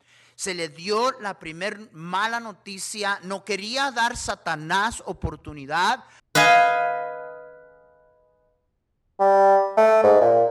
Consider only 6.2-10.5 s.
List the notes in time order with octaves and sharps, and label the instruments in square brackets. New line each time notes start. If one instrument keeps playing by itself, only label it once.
[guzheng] B4 D#5 F5 G#5
[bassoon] G3
A3
G#2
A#2